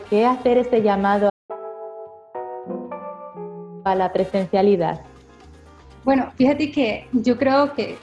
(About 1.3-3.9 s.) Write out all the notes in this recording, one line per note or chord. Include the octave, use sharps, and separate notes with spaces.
G4 A4 E5 G#5 B5
F#4 B4 D#5 F#5 A#5
F#3 G#3 B3 F4 B4 C5
C5 D5 A5 D6
F3 G#4